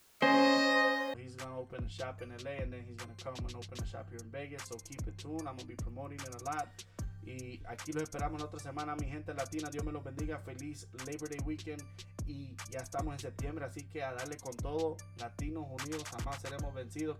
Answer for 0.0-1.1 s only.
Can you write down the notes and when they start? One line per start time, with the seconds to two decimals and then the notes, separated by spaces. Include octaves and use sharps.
0.22 C#4 C5 D#5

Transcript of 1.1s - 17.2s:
he's to open a shop in LA and then he's to come and open a shop here in Vegas. So keep it tuned. I'm to be promoting it a lot. Y aquí los esperamos la otra semana, mi gente latina. Dios me los bendiga. Feliz Labor Day Weekend. Y ya estamos en septiembre, así que a darle con todo. Latinos unidos, jamás seremos vencidos.